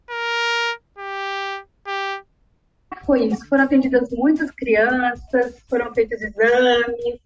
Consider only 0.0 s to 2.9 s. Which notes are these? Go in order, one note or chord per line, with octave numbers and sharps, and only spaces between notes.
A#4
G4
G4